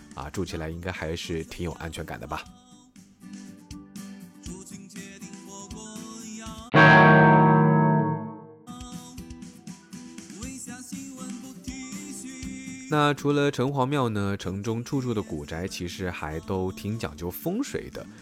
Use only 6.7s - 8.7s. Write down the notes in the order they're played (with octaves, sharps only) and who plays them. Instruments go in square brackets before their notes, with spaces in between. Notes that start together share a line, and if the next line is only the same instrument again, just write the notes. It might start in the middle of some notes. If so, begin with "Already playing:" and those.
[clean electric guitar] A2 D#3 F#3 C#5 G5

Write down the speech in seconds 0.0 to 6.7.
啊，住起来应该还是挺有安全感的吧。